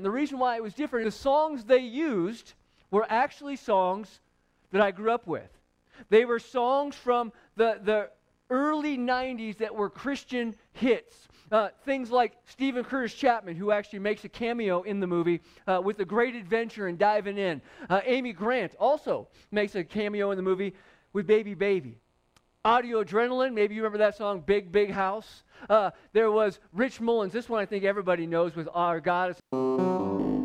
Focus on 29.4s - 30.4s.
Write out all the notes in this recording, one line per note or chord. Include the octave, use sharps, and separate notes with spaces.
C3
F#3
G2
G#1